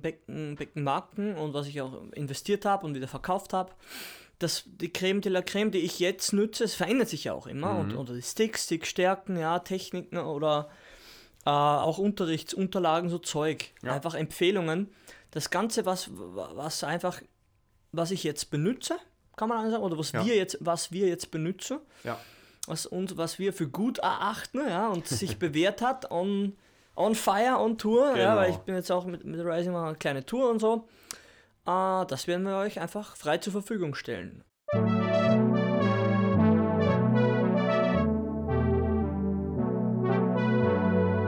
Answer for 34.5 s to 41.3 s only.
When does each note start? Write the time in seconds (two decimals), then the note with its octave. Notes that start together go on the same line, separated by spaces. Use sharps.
34.68 D5
34.72 A2 F#3 A3 E5
34.86 E5
34.99 D5
35.13 E5
35.26 B2 F#3 A3 E5
35.53 D5
35.79 A2 G3 C#5
36.33 G2 E3 A3
36.79 D5
36.86 B2 F#3 A3 C#5
37.13 B4
37.40 B2 F#3 A3 C#5
37.54 D5
37.67 E5
37.81 E5
37.94 E2 D3 A3 C#5
38.47 E2 B2 A3 G4
39.01 E2 D3 G3
39.55 B2 F#3 A3
40.03 F#4
40.08 B2 F#3 A3 G4
40.35 B4
40.62 G2 F#3 A3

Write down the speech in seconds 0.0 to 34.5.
Becken, Beckenmarken und was ich auch investiert habe und wieder verkauft habe. Das, die Creme de la Creme, die ich jetzt nutze, es verändert sich ja auch immer. Und, oder die Sticks, Stickstärken, ja, Techniken oder äh, auch Unterrichtsunterlagen, so Zeug. Ja. Einfach Empfehlungen. Das Ganze, was, was einfach, was ich jetzt benutze, kann man sagen, oder was Ja. wir jetzt, was wir jetzt benutzen, Ja. was uns, was wir für gut erachten, ja, und sich bewährt hat on, on fire, on tour, ja, Genau. weil ich bin jetzt auch mit, mit Rising mal eine kleine Tour und so. Äh, das werden wir euch einfach frei zur Verfügung stellen.